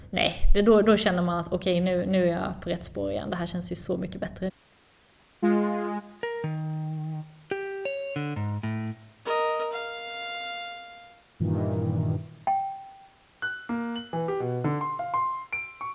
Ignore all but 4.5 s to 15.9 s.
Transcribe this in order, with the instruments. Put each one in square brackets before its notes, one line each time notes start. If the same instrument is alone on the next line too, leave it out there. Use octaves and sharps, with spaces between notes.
[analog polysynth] G#3 [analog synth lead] F4
[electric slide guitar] A#4
D#3
G4
C#5
D3
G#2
A2
[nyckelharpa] A#4 D#5
F5
[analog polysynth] G2 A#2 D#3 E3
[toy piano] G5
[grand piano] F#6
A#3
F#7
E3
G4
B2
D3
C6
F5
C6
D7
C#6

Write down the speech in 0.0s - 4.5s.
Nej, det då, då känner man att okej okay, nu, nu är jag på rätt spår igen. Det här känns ju så mycket bättre.